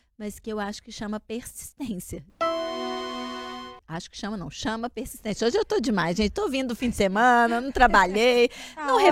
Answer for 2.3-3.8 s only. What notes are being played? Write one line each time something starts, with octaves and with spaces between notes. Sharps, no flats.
B3 E4 F#4 E5 C6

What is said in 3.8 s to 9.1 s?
Acho que chama não, chama persistência. Hoje eu tô demais, gente. Tô vindo do fim de semana, não trabalhei, Tá não ótimo.